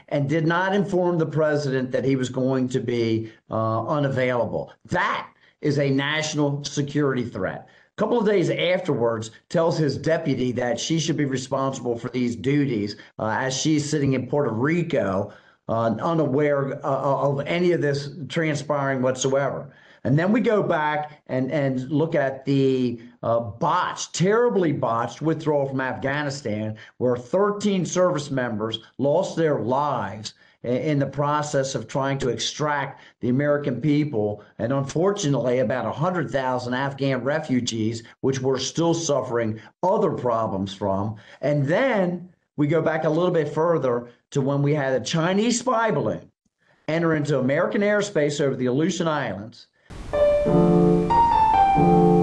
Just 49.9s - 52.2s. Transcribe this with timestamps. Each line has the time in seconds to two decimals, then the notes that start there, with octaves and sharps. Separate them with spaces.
50.13 D5
50.46 D3 F3 A3
51.10 A#5
51.31 A5
51.54 G5
51.75 D3 F3 A3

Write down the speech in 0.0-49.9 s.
and did not inform the president that he was going to be uh, unavailable. That is a national security threat. A couple of days afterwards, tells his deputy that she should be responsible for these duties uh, as she's sitting in Puerto Rico, uh, unaware uh, of any of this transpiring whatsoever. And then we go back and, and look at the uh, botched, terribly botched withdrawal from Afghanistan, where 13 service members lost their lives in the process of trying to extract the American people, and unfortunately, about 100,000 Afghan refugees, which we're still suffering other problems from. And then we go back a little bit further to when we had a Chinese spy balloon enter into American airspace over the Aleutian Islands.